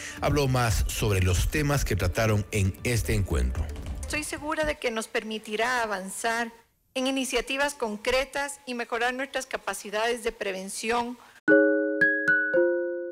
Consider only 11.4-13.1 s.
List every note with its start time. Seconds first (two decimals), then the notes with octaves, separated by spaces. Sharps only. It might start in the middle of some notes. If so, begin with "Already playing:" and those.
11.48 D#4 G#4 C#5 F#6
12.01 G#6
12.28 F#6
12.54 F4 C5